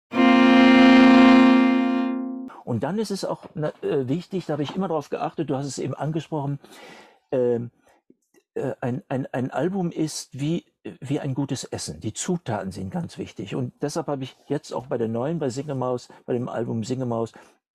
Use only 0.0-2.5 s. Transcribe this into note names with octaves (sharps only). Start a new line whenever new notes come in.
A#3 C4 F4